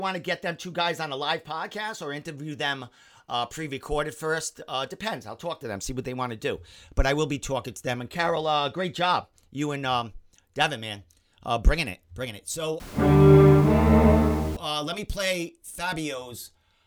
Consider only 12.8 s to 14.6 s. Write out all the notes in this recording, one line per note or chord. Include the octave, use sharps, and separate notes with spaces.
D#2 D3 G3
D#2 D#3 A3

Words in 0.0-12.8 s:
want to get them two guys on a live podcast or interview them uh, pre-recorded first. Uh, depends. I'll talk to them, see what they want to do. But I will be talking to them. And Carol, uh, great job, you and um, Devin, man uh, bringing it, bringing it. So